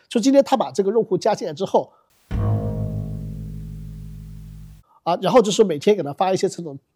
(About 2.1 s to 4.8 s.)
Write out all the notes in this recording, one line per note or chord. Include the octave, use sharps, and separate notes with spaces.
G#1 A2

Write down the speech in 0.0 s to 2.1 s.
就今天他把这个用户加进来之后